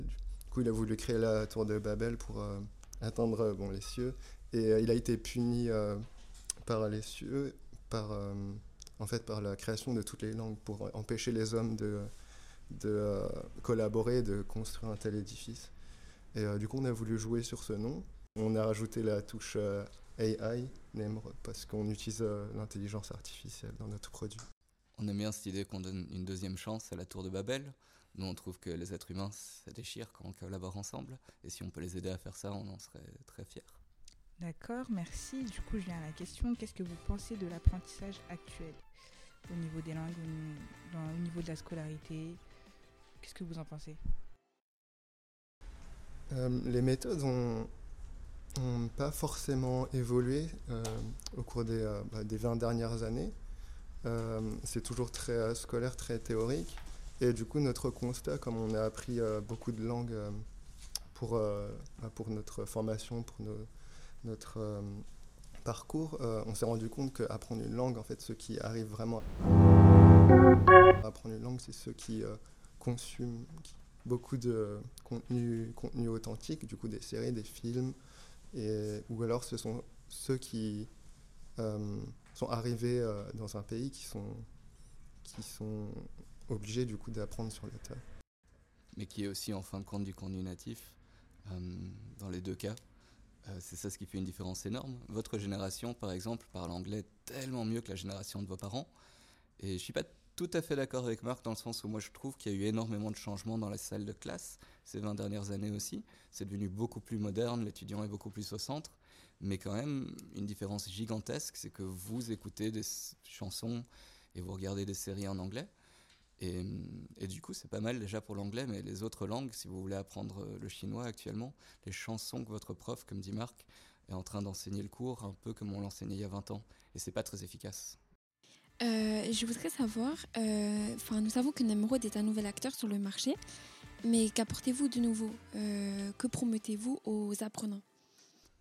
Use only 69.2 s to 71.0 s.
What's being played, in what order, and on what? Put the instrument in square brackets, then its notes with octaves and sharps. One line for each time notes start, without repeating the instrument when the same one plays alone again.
[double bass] E2 G2
[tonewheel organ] C4 F#4
F#4 C#5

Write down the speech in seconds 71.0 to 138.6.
à apprendre une langue, c'est ceux qui euh, consument beaucoup de contenu, contenu authentique, du coup des séries, des films, et, ou alors ce sont ceux qui sont arrivés dans un pays qui sont, qui sont obligés du coup d'apprendre sur le tas. Mais qui est aussi en fin de compte du contenu natif, dans les deux cas. Euh, c'est ça ce qui fait une différence énorme. Votre génération, par exemple, parle anglais tellement mieux que la génération de vos parents. Et je suis pas tout à fait d'accord avec Marc dans le sens où moi je trouve qu'il y a eu énormément de changements dans la salle de classe ces 20 dernières années aussi. C'est devenu beaucoup plus moderne, l'étudiant est beaucoup plus au centre. Mais quand même, une différence gigantesque, c'est que vous écoutez des chansons et vous regardez des séries en anglais. Et, et, du coup, c'est pas mal déjà pour l'anglais, mais les autres langues, si vous voulez apprendre le chinois actuellement, les chansons que votre prof, comme dit Marc, est en train d'enseigner le cours, un peu comme on l'enseignait il y a 20 ans. Et c'est pas très efficace. Euh, je voudrais savoir, euh, nous savons que Nemrod est un nouvel acteur sur le marché, mais qu'apportez-vous de nouveau? Euh, Que promettez-vous aux apprenants?